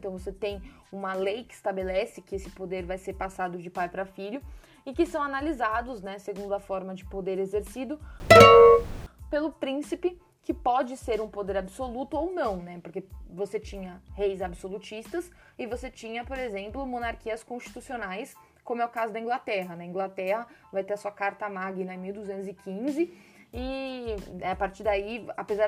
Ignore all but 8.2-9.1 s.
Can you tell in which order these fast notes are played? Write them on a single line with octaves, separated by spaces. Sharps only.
E5 A#4 C#5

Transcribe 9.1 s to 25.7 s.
pelo príncipe, que pode ser um poder absoluto ou não, né? Porque você tinha reis absolutistas e você tinha, por exemplo, monarquias constitucionais, como é o caso da Inglaterra. Né? Inglaterra vai ter a sua Carta Magna em 1215 e é, a partir daí, apesar